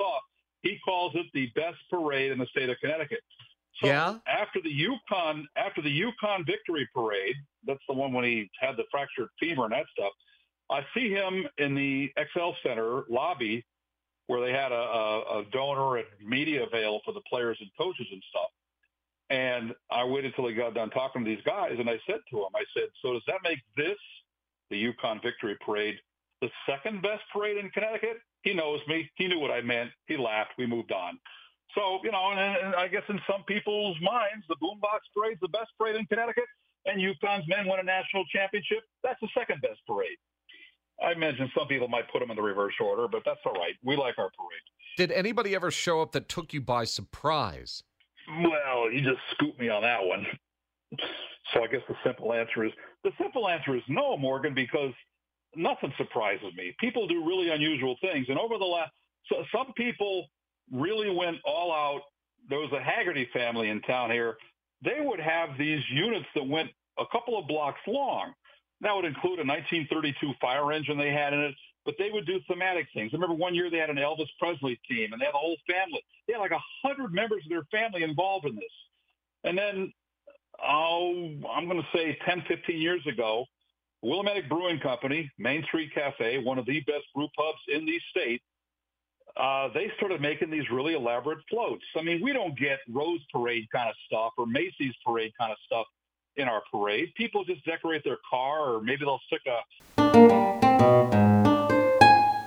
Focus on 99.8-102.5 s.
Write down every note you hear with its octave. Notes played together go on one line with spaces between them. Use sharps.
D4
A#3
G3
C4
B2
G#2
D4
C5
G#5